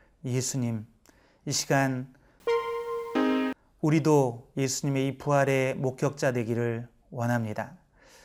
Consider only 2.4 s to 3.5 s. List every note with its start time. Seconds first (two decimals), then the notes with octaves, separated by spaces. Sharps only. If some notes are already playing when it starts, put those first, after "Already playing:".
2.47 A#4 C6
3.15 C4 D#4 G#4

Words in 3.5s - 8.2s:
우리도 예수님의 이 부활의 목격자 되기를 원합니다.